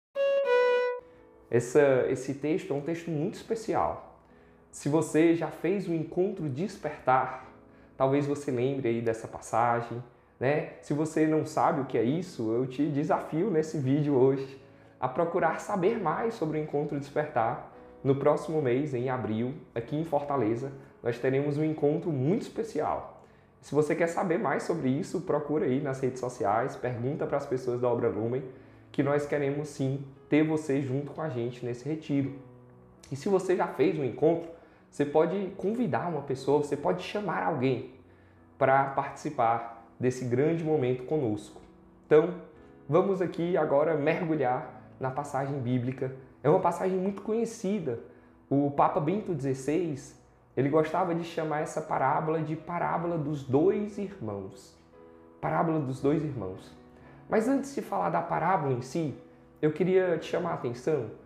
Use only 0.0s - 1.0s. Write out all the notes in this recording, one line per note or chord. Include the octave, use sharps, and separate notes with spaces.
C#5
B4